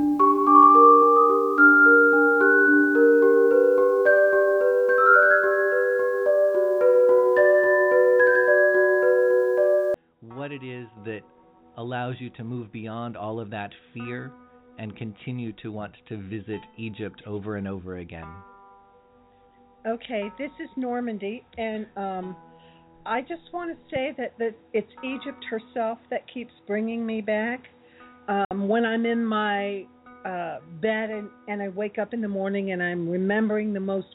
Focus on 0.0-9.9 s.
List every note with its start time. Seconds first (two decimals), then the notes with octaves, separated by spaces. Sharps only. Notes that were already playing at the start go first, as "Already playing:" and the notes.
Already playing: D4
0.20 G4 C#6
0.47 D4 D6
0.55 C#6
0.63 D6
0.75 A#4 D6
1.02 D4
1.16 D#6
1.29 G4
1.58 D4 F6
1.86 A#4
2.13 D4
2.40 G4 F#6
2.68 D4
2.95 A#4
3.22 G4
3.51 B4
3.78 G4
4.05 D5 G6
4.33 G4
4.61 B4
4.89 G4 G6
4.98 E6
5.06 F6
5.14 D5 F#6
5.23 G6
5.30 G#6
5.44 G4
5.72 B4
5.99 G4
6.26 D5
6.55 F#4
6.81 B4
7.09 F#4
7.37 D5 A6
7.64 F#4
7.91 B4
8.19 F#4 G#6
8.27 G6
8.35 G#6
8.48 D5
8.75 F#4
9.02 B4
9.30 F#4
9.57 D5